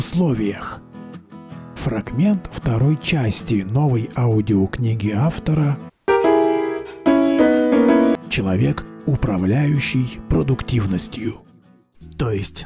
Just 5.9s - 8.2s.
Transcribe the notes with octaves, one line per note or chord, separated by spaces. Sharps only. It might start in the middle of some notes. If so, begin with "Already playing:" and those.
G4 A#4
E4 G#4
C#4 E4
B3 D#4
A#3 C#4
C#4 E4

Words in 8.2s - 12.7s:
«Человек, управляющий продуктивностью». То есть,